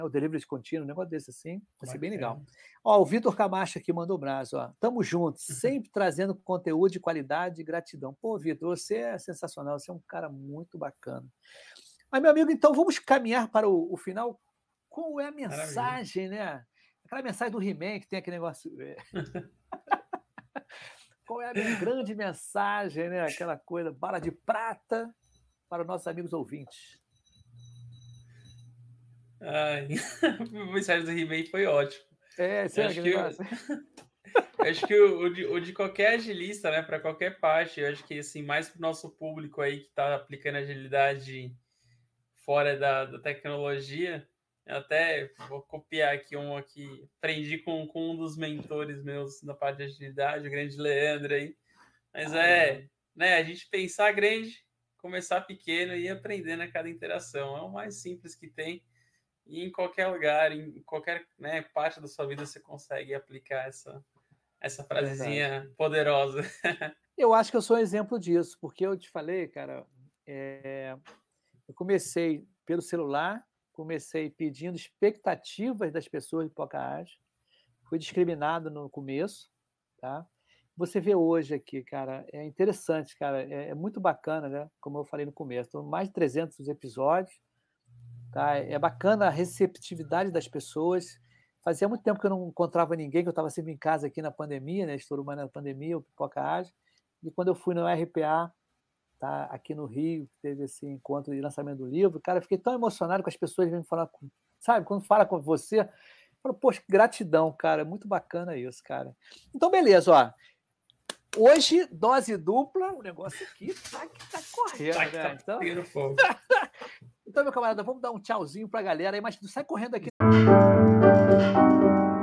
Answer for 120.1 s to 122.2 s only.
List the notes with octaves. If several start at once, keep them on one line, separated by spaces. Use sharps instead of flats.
A2
G3 D4 G4
A2
G3 D4 G4
G3
C4 D#4 F#4
G3